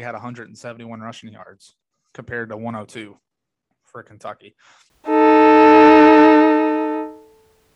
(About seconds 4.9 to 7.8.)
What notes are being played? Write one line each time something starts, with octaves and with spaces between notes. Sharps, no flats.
D#4 A4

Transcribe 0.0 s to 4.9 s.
had 171 rushing yards compared to 102 for Kentucky.